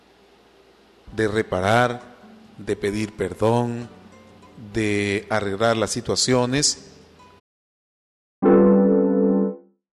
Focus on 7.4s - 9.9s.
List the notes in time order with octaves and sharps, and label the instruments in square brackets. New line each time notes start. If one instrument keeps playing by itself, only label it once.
[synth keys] G3 C4 C#4 F4 A4 B4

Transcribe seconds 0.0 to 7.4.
de reparar, de pedir perdón, de arreglar las situaciones,